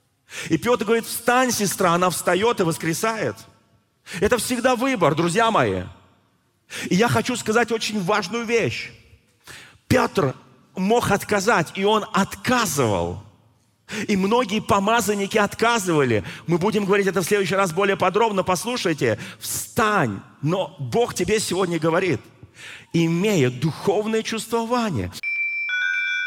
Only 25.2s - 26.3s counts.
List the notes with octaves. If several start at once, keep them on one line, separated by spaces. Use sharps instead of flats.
D7
D7
D7
F#6
G6
D7
F#6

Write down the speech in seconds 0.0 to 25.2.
И Петр говорит, встань, сестра, она встает и воскресает. Это всегда выбор, друзья мои. И я хочу сказать очень важную вещь. Петр мог отказать, и он отказывал. И многие помазанники отказывали. Мы будем говорить это в следующий раз более подробно. Послушайте, встань. Но Бог тебе сегодня говорит, имея духовное чувствование.